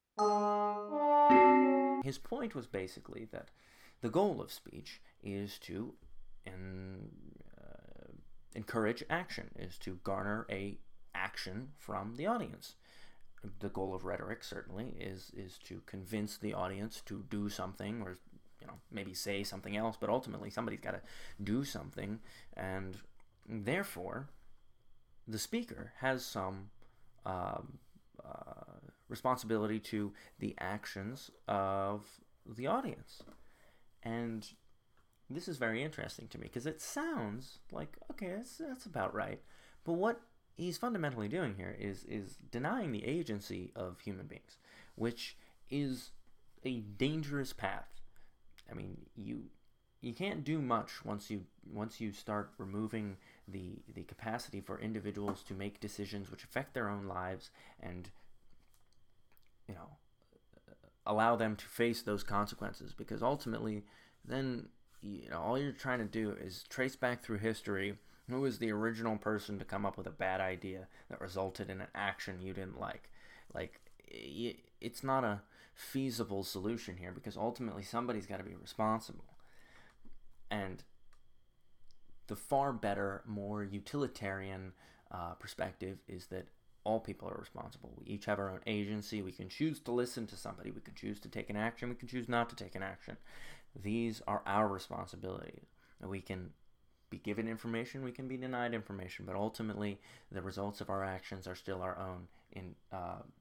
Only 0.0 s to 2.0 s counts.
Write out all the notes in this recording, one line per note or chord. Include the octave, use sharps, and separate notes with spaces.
G#3 G#5 D#6
D4
C4 F#4 C7
C#4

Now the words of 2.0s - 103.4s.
His point was basically that the goal of speech is to uh, encourage action, is to garner a action from the audience. The goal of rhetoric certainly is is to convince the audience to do something or you know maybe say something else, but ultimately somebody's got to do something, and therefore the speaker has some um, uh, responsibility to the actions of the audience. And this is very interesting to me because it sounds like, okay, that's, that's about right. But what he's fundamentally doing here is, is denying the agency of human beings, which is a dangerous path. I mean, you you can't do much once you once you start removing the the capacity for individuals to make decisions which affect their own lives and you know allow them to face those consequences. Because ultimately then you know all you're trying to do is trace back through history who was the original person to come up with a bad idea that resulted in an action you didn't like. Like it's not a feasible solution here because ultimately somebody's got to be responsible and the far better, more utilitarian uh, perspective is that all people are responsible. We each have our own agency. We can choose to listen to somebody. We can choose to take an action. We can choose not to take an action. These are our responsibilities. We can be given information. We can be denied information. But ultimately, the results of our actions are still our own in uh,